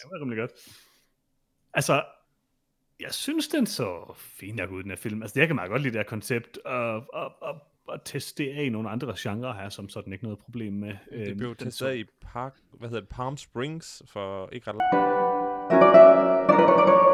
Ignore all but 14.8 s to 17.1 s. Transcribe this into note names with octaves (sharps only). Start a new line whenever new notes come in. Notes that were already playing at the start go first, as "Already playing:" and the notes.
Already playing: F#5
D4 G4 B4
C#4 F#4 A#4 E5
D5
E5
D4 A#4 D5
B4
C#5
D5
C#5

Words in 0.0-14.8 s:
Det var rimelig godt. Altså, jeg synes, den så fin nok ud, den her film. Altså, jeg kan meget godt lide det her koncept, og, og, og, og teste det af i nogle andre genrer her, som sådan ikke noget problem med. Det Øhm, blev testet så- i Park, hvad hedder det, Palm Springs for ikke ret